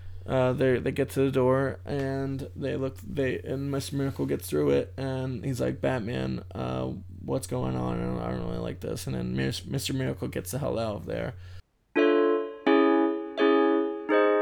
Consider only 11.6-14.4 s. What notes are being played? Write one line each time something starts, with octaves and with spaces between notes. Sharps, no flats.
D4 F4 A4 C#5 E5
C#4 E4 G#4 C#5 E5
C#4 E4 G#4 C#5 E5
D#4 G#4 C5 D#5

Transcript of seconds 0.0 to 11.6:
uh, they they get to the door and they look they and Mister Miracle gets through it and he's like Batman. Uh, what's going on? I don't, I don't really like this. And then Mister Miracle gets the hell out of there.